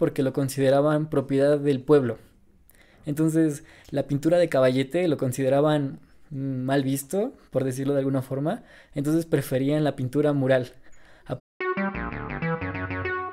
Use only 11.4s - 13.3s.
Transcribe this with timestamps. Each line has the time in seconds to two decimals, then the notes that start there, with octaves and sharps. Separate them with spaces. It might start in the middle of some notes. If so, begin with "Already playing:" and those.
11.60 F#4
11.77 G3
11.95 A#1
12.11 D1
12.29 G1
12.42 E3
12.61 F#2
12.74 F#2
12.90 F#2
13.05 F#4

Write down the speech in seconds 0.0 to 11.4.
porque lo consideraban propiedad del pueblo. Entonces, la pintura de caballete lo consideraban mal visto, por decirlo de alguna forma. Entonces preferían la pintura mural. A